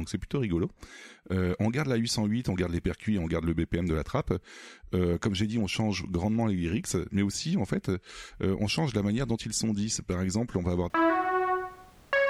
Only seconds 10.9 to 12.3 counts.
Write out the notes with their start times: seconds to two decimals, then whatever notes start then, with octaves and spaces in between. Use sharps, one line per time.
10.94 E4
11.10 F#4
12.13 C#5